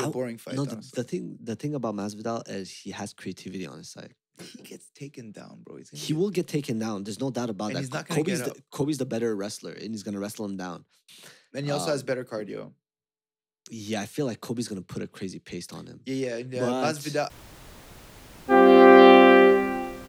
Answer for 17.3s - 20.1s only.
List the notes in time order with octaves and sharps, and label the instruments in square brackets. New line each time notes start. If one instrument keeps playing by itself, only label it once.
[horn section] G3 C4 F4 G4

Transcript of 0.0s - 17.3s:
a I- boring fight. no, the, the thing the thing about Masvidal is he has creativity on his side. He gets taken down, bro. He will get taken down. There's no doubt about And that. he's not gonna Colby's get the, Colby's the better wrestler, and he's gonna wrestle him down. and he also has um, better cardio. Yeah, I feel like Colby's gonna put a crazy pace on him. Yeah, yeah. yeah. But- Masvidal.